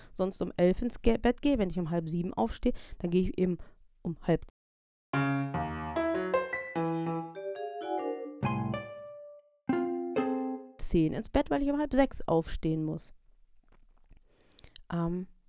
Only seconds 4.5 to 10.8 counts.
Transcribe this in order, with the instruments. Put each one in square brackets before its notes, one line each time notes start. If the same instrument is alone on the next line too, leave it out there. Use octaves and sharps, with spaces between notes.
[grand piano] C#3
D#2
E4
F#3
C5
B6
E3
E3
[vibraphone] G4 D5
G#4 F5
E4 F#4 D5 F#5 G#5
D4 A#4 C5
[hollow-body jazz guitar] C2 A2 G#5 C6
D5
C4 F4
C4 G#4 A4 C5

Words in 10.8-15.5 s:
zehn ins Bett, weil ich um halb sechs aufstehen muss. Ähm,